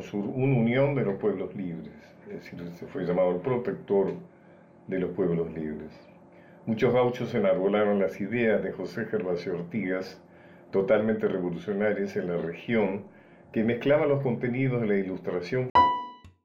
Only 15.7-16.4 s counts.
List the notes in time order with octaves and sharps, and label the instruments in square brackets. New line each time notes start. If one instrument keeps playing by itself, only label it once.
[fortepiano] B5